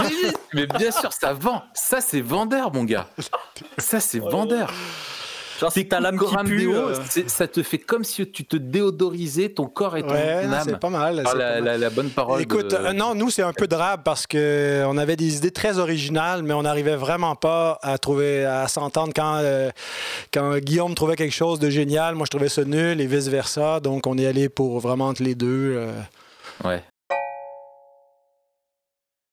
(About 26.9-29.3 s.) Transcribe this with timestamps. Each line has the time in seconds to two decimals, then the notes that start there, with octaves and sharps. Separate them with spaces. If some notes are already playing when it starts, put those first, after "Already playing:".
27.10 C#5 F5 G#5 A5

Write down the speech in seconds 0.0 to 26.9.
mais, bien sûr, ça vend. Ça, c'est vendeur, mon gars. Ça, c'est vendeur. Genre, si t'as l'âme qui pue, euh. ça te fait comme si tu te déodorisais ton corps et ton âme. C'est pas mal. la, bonne parole. Écoute, euh, non, nous, c'est un peu drabe parce que euh, on avait des idées très originales, mais on n'arrivait vraiment pas à trouver, à s'entendre quand, quand Guillaume trouvait quelque chose de génial. Moi, je trouvais ça nul et vice-versa. Donc, on est allé pour vraiment entre les deux. Ouais.